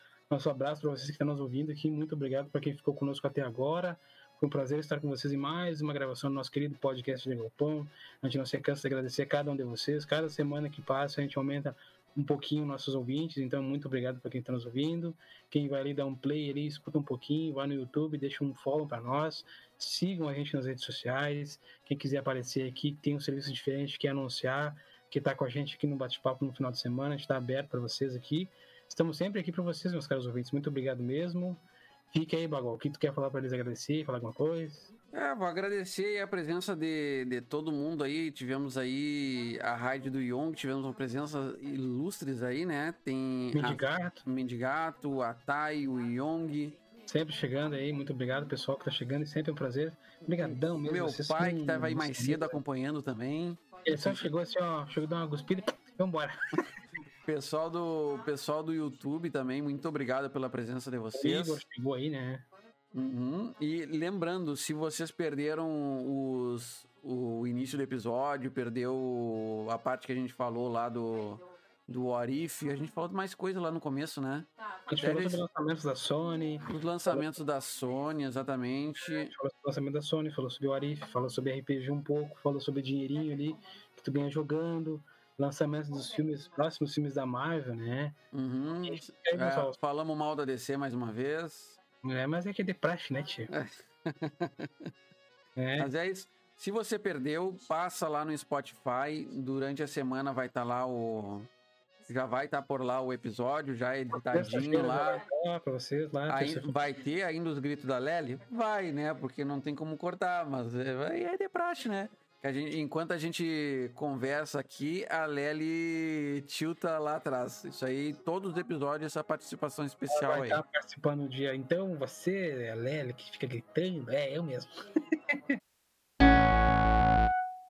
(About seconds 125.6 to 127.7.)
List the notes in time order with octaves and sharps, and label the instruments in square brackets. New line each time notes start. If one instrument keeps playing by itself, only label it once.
[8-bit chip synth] A1 [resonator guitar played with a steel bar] C#4 [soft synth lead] F#5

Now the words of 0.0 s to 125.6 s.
nosso abraço para vocês que estão nos ouvindo aqui. Muito obrigado para quem ficou conosco até agora. Foi um prazer estar com vocês em mais uma gravação do nosso querido podcast de Galpão. A gente não se cansa de agradecer a cada um de vocês. Cada semana que passa, a gente aumenta um pouquinho nossos ouvintes. Então, muito obrigado para quem está nos ouvindo. Quem vai ali dar um play ali, escuta um pouquinho, vai no YouTube, deixa um follow para nós. Sigam a gente nas redes sociais. Quem quiser aparecer aqui, tem um serviço diferente, quer anunciar, que está com a gente aqui no bate-papo no final de semana, a gente está aberto para vocês aqui. Estamos sempre aqui para vocês, meus caros ouvintes. Muito obrigado mesmo. Fica aí, Bagol. O que tu quer falar para eles agradecer, falar alguma coisa? É, vou agradecer a presença de, de todo mundo aí. Tivemos aí a raid do Young, tivemos uma presença ilustres aí, né? Tem Mendigato, a Mendigato, a Tai, o Young, sempre chegando aí. Muito obrigado, pessoal que tá chegando. E sempre é um prazer. Obrigadão mesmo. meu vocês pai que tava aí mais cedo acompanhando também. Ele só chegou assim, ó. Chegou dar uma cuspida e vambora. Pessoal do pessoal do YouTube também, muito obrigado pela presença de O vocês. Igor chegou aí, né? Uhum. E lembrando, se vocês perderam os, o início do episódio, perdeu a parte que a gente falou lá do, do Orif, a gente falou de mais coisa lá no começo, né? Tá, A gente Até falou eles- sobre lançamentos da Sony, Os lançamentos da Sony, exatamente. a gente falou sobre o lançamento da Sony, falou sobre o Arif, falou sobre RPG um pouco, falou sobre dinheirinho ali que tu ganha jogando, lançamentos dos filmes, próximos filmes da Marvel, né? Uhum. E aí, pessoal? É, falamos mal da DC mais uma vez. É, mas é que é de praxe, né, tio? É, Mas é isso. Se você perdeu, passa lá no Spotify. Durante a semana vai estar lá o. Já vai estar por lá o episódio, já editadinho terça-feira lá. vocês lá. Aí, vai ter ainda os gritos da Lely? Vai, né? Porque não tem como cortar, mas é, é de praxe, né? A gente, enquanto a gente conversa aqui, a Lely tilta lá atrás. Isso aí, todos os episódios, essa participação especial vai aí. estar participando do dia. Então, você, a Lely, que fica gritando, é eu mesmo.